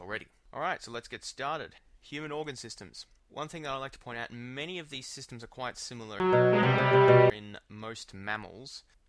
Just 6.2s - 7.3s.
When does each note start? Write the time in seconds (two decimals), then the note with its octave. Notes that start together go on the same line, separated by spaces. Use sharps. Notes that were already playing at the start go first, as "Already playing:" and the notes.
Already playing: F#3
6.33 B2
6.53 G#3
6.63 C3 G3
6.78 C3
6.93 C3
7.08 B2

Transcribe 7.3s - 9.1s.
in most mammals.